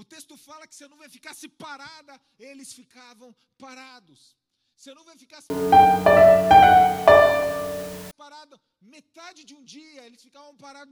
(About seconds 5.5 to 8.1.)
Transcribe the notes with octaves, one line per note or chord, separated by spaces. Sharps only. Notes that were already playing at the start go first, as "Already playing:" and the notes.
Already playing: F#2 D3
G5
D5
E5
G5
F#5
D5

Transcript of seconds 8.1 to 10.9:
parada metade de um dia, eles ficavam parados